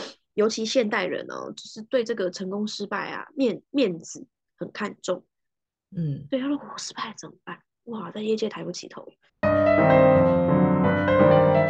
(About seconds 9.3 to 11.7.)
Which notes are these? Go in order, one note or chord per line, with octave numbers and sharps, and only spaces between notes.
G2 D#5
E5
D#3 G3 C4
C5
F2
D3 F#3
G2 B4
C5
D#3 G3 A#3
D5
E5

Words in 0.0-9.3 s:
尤其现代人哦，就是对这个成功失败啊面面子很看重，嗯，对，他说我失败了怎么办？哇，在业界抬不起头，